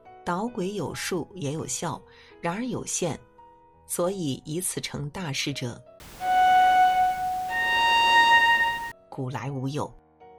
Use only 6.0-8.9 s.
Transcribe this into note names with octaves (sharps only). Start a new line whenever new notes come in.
F#5
A#5